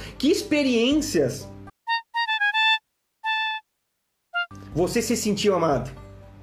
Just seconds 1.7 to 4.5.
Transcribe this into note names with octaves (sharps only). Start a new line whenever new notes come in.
A#5
A#5
A5
G#5
A5
A5
F5